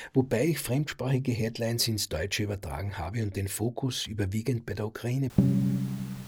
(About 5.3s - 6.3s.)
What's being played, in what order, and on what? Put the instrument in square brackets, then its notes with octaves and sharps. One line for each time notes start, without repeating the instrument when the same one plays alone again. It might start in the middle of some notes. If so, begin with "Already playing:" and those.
[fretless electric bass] C3 F#3 G3 C#4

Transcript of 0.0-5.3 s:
wobei ich fremdsprachige Headlines ins Deutsche übertragen habe und den Fokus überwiegend bei der Ukraine